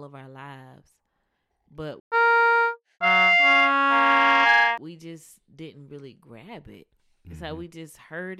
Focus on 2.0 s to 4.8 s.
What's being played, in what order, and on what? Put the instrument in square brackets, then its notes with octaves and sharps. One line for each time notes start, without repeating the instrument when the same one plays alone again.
[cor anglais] A#4
[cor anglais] F#3 [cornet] F5
[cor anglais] C#4
[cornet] A#3
[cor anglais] G#5